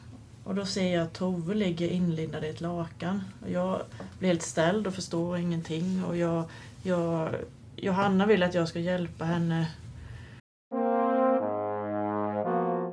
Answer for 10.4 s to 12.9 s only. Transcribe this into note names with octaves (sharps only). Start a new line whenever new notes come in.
A#3 C4
G#2
F3 A#3 B3 F4 F#4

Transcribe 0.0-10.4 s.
och då ser jag att Tove ligger inlindad i ett lakan. Och jag blir helt ställd och förstår ingenting. Och jag, jag, Johanna vill att jag ska hjälpa henne